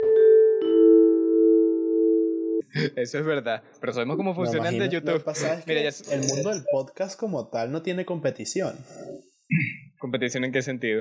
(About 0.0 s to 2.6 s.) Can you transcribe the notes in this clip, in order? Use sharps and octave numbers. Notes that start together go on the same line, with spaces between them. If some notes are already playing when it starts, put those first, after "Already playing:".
Already playing: A4
G4
E4